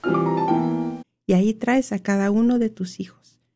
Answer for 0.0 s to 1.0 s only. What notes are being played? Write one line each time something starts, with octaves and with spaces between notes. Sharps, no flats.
E3 G3 C4 F4 F6
D6
A#5
A5
E2 E3 A#3 E4 G5